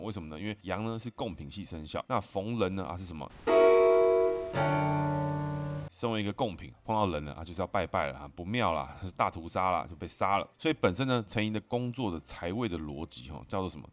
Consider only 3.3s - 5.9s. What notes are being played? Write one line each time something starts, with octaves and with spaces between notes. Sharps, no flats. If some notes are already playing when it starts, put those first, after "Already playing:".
C#4 E4 F#4 G#4 A#4
F#2 D3 C#4 G5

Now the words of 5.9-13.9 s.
身为一个贡品，碰到人了啊就是要拜拜了啊，不妙啦， 是大屠杀了，就被杀了。所以本身呢，陈沂的工作的财位的逻辑哈，叫做什么？